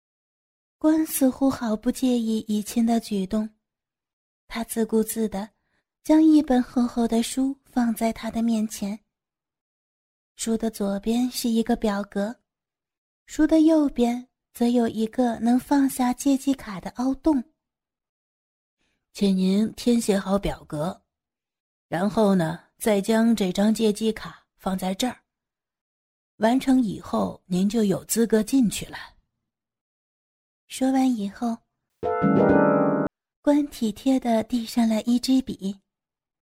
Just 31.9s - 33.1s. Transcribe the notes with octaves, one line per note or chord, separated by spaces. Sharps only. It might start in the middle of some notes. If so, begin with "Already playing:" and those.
A4 B4 F5
D#3 E3 G3 A3 C#4
C4 G4 G#4 A#4 B4 D#5
C#4 D4 G4 A4 A#4